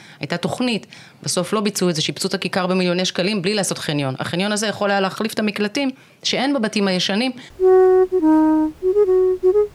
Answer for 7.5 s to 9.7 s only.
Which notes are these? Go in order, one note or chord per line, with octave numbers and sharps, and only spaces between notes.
F#4
F#4
D#4
F#4
G#4
F#4
F#4
G#4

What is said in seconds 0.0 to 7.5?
הייתה תוכנית, בסוף לא ביצעו את זה, שיפצו את הכיכר במיליוני שקלים בלי לעשות חניון. החניון הזה יכול היה להחליף את המקלטים שאין בבתים הישנים